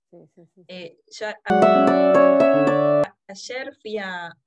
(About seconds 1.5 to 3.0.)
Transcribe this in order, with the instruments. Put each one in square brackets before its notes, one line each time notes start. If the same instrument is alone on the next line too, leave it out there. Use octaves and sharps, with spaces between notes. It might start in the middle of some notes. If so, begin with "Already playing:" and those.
Already playing: [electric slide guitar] F#3 G#3 [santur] D5 F#5
[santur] E5
[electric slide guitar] C#4
[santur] D5
[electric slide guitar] C#4 [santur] C#5
[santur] E5
[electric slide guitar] D3
[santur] D5